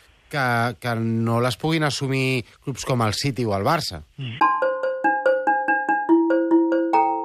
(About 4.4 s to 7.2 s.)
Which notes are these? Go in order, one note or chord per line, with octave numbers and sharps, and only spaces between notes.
D4 A5 C6
C5
C5
D4
C5
D4
D4
D4
E4
C5
E4
C5
A4 G5 A#5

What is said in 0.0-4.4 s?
que, que no les puguin assumir clubs com el City o el Barça.